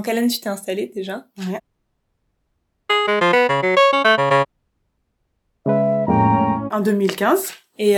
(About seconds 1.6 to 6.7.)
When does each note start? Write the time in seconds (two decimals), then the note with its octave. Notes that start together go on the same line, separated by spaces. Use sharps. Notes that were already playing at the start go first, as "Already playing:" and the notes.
2.89 G#4
3.07 G#3
3.21 F3
3.33 B3
3.49 C#3
3.63 F#3
3.77 C#5
3.92 C#4
4.04 A3
4.18 C#3
4.30 C#3
5.66 C#3 G#3 B4 E5
6.08 F2 A2 G#3 A#3 C#4 G5 A#5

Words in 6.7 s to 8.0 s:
en 2015. Et